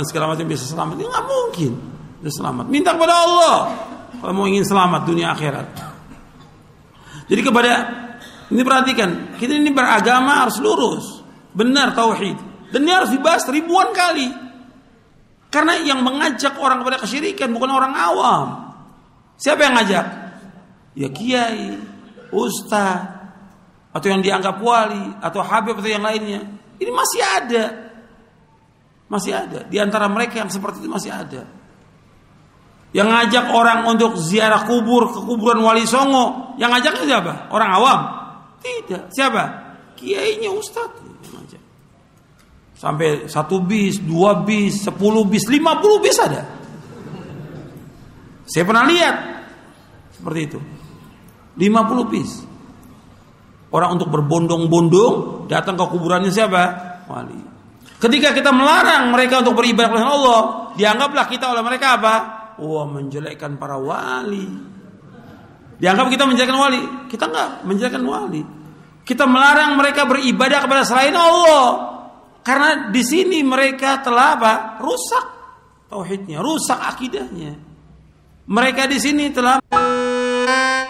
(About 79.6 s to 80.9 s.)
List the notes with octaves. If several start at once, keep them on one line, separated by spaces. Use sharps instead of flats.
B3 G#5 E6
C4